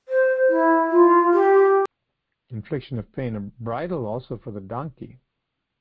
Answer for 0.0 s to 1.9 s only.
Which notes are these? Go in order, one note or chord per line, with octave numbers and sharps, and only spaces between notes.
C5
E4
F4
G4